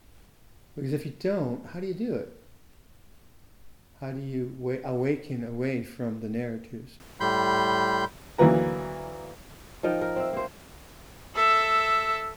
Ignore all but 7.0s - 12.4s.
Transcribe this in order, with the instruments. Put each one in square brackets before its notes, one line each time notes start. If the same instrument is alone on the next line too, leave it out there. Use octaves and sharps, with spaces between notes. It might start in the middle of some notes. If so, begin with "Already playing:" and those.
[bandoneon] A2 G3 B5 C6 G6
[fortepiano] D2 E3 F#3 A#3 B4 A#5
[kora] F3 D#4 A#4 G5
A#4
C4 E5
A#3 C5
[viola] A4 E5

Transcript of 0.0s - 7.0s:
Because if you don't, how do you do it? How do you awaken away from the narratives?